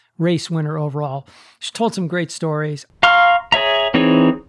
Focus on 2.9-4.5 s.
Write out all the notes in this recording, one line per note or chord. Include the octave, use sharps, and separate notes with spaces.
F5 A#5 C6 C#6 F6
G#4 C#5 E5 A#5
E3 C4 D#4 G#4 C#5